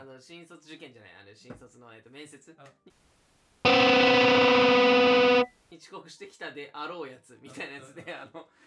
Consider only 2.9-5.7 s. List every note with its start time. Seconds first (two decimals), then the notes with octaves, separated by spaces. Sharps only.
3.65 B3 C4